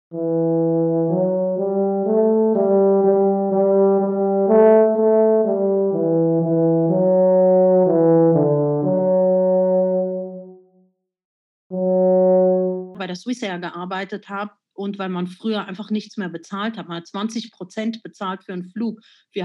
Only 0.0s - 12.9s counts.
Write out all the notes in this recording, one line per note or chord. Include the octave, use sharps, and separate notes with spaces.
E3
F#3
G3
A3
G3
G3
G3
G3
A3
A3
G3
E3
E3
F#3
E3
D3
F#3
F#3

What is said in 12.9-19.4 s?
bei der Swissair gearbeitet hat und weil man früher einfach nichts mehr bezahlt hat. Man hat 20 Prozent bezahlt für einen Flug. Wir